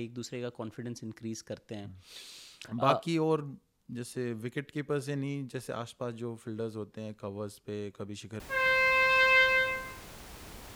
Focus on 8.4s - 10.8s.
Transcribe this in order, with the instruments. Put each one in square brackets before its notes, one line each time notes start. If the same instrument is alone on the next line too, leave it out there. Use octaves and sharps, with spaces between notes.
[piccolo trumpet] C5